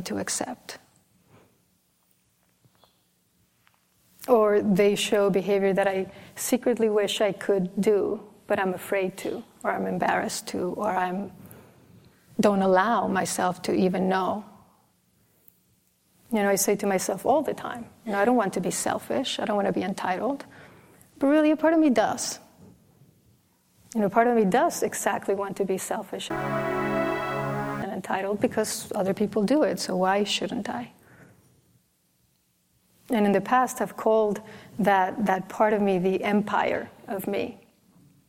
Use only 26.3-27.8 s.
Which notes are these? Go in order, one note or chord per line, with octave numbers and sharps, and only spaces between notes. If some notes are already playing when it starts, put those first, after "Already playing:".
Already playing: C#3 G#3 E4 F#4
E5
E5
C#3 G#3